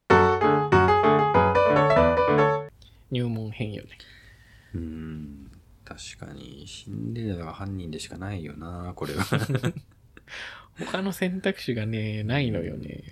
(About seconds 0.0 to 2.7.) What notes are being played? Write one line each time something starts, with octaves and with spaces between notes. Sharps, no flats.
F#2 F#4 A4
D3 A3 G#4
F#2 F#4
G#4
D3 A3 G#4
G#4
F#2 G#4 B4
B4 D5
D3 A3
A4 C#5
E5
E2 B4 D5
B4 D5
D3 A3
A4 C#5